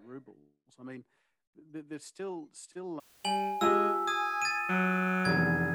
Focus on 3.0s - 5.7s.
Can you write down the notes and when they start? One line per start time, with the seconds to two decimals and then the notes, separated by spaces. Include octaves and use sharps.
3.25 G3 G#5 F#7
3.61 G#3 F4 G4 A5 E6
4.08 G#5 D#6
4.42 A6 D#7
4.69 F#3
5.25 F1 E2 G#6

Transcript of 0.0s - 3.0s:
rubles. I mean, there's still still